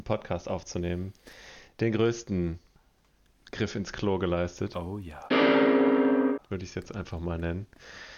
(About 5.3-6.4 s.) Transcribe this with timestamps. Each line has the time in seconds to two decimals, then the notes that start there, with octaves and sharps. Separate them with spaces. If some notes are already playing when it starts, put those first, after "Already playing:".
5.31 C4 C#4 G#4 A#4 D5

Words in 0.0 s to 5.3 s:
Podcast aufzunehmen, den größten Griff ins Klo geleistet. Oh ja.